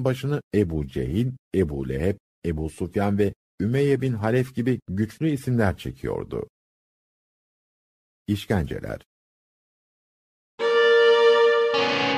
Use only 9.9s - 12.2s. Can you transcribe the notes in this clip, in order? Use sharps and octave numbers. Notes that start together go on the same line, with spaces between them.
A#4 D5
B3 C#4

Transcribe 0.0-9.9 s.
başını Ebu Cehil, Ebu Leheb, Ebu Sufyan ve Ümeyye bin Halef gibi güçlü isimler çekiyordu. İşkenceler